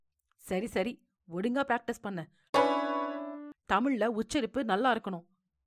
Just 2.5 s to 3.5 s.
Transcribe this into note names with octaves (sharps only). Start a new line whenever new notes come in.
C#4 D4 E4 B4 C#5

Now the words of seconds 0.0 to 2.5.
சரி சரி. ஒழுங்கா பிராக்டிஸ் பண்ண.